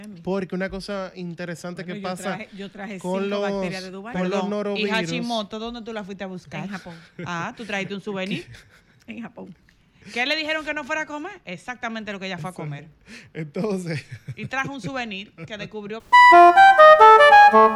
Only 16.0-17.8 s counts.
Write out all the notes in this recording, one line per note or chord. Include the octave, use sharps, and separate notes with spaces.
B5
F4
G5
D#5
A4
D5
G#5
A3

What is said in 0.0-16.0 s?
a mí. Porque una cosa interesante Bueno, que yo pasa traje- yo traje con cinco los, bacterias de Dubái. con los Perdón, y norovirus. Hashimoto, ¿dónde tú la fuiste a buscar? En Japón. Ah, tú trajiste un souvenir. En Japón. ¿Qué le dijeron que no fuera a comer? Exactamente lo que ella fue a comer. Entonces, Y trajo un souvenir que descubrió